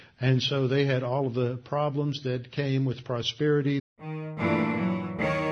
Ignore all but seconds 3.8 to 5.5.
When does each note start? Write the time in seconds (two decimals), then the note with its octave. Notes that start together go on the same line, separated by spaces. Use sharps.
4.01 D#3
4.38 G2 A#2 E3 A3 D4
4.77 E3 F#3
5.16 D#2 D#3 C#5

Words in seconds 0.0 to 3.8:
And so they had all of the problems that came with prosperity.